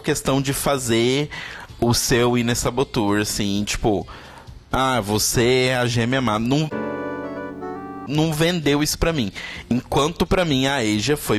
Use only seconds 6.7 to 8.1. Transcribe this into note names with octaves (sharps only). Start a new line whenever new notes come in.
F#2 C#3 F#3 A3 D4 B4 D5
C#5 E5
B4 D5
F#4 A4
G4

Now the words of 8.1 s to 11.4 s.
não vendeu isso pra mim. Enquanto pra mim a Asia foi